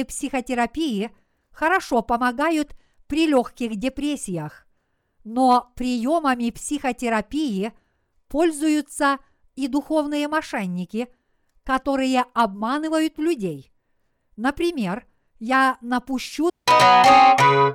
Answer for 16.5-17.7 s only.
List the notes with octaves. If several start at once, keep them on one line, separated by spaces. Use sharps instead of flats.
B3 D#4
F#3 B3
C4 C#4 G#4
C#3 B4